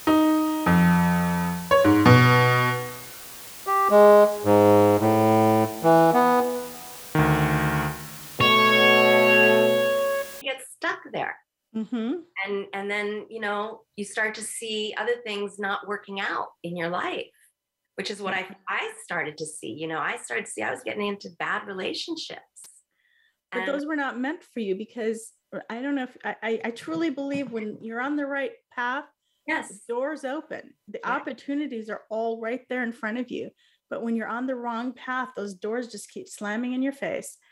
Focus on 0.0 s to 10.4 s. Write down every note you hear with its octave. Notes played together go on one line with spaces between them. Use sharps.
D#4
F2
C#5
G#2
B2
G4
G#3
G#2
A2
E3
B3
D2 D#3
B2 A3 C#5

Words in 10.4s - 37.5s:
get stuck there. Mm-hmm. And and then you know you start to see other things not working out in your life, which is what I I started to see. You know, I started to see I was getting into bad relationships, but those were not meant for you because uh, I don't know if I, I truly believe when you're on the right path, yes, doors open. The yeah. opportunities are all right there in front of you. But when you're on the wrong path, those doors just keep slamming in your face.